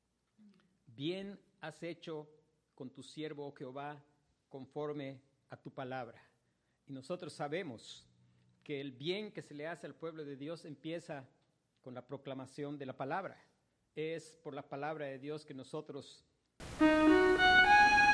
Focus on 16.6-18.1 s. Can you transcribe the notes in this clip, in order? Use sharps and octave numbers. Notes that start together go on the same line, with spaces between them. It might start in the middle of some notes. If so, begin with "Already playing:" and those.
D#4
F#4
F#5
G#5